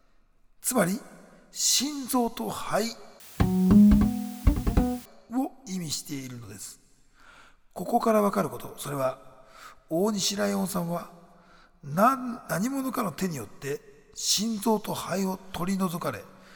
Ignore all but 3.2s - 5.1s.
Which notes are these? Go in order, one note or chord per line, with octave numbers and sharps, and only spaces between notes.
F#3
G#3
D4
B3
D4
B3
A#3
B3